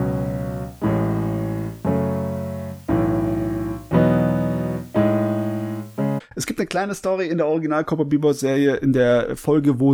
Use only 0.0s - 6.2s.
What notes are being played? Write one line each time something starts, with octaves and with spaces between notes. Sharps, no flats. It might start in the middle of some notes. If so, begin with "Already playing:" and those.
Already playing: C#2 B2 F#3 C#4
A1 A2 G#3
F#2 C#3 F#3 A3
B1 A2 E3
E2 B2 F#3 B3 D#4
A2 G#3 D#4
C#3 G#3